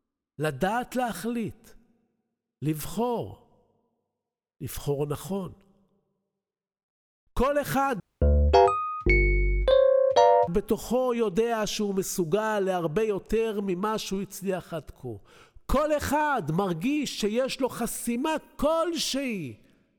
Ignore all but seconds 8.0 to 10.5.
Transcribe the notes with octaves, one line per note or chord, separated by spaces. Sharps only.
D2
G4 B4 F5 G#5 A#5
D#6
G1 C#7
C5 C#5
B4 D5 F5 A#5